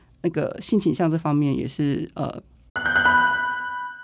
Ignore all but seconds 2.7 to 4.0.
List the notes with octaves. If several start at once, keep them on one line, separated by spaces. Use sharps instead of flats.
F#6
G6
F#6
B5